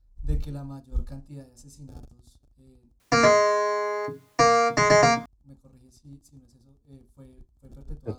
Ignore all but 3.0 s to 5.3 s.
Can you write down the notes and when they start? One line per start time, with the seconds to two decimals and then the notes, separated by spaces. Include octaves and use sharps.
3.12 A#3
3.23 G#3
4.39 A#3
4.77 G#3
4.90 G#3
5.03 A#3